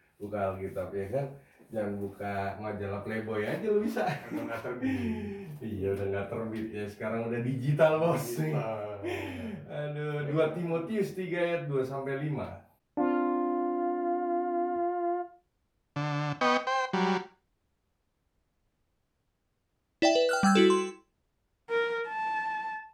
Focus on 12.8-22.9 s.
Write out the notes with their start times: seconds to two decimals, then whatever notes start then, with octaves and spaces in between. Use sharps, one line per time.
12.97 C4 D4 F4
15.96 D3
16.41 B3 D#5 G5 C#6
16.67 C5 G5
16.93 F#3 G3
20.02 E4 D5 E5 G5
20.15 B4
20.29 G5 F6 F#6
20.43 G3 G5 E6 G#6
20.55 E4 F#4 A4
20.70 C6
21.70 A#4
22.08 A5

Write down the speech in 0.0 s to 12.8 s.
buka Alkitab ya kan? Jangan buka majalah Playboy aja lu bisa. Nggak terbit? iya udah nggak terbit ya. Sekarang udah digital bos. Kita, aduh 2 Timotius 3 ayat 2 sampai 5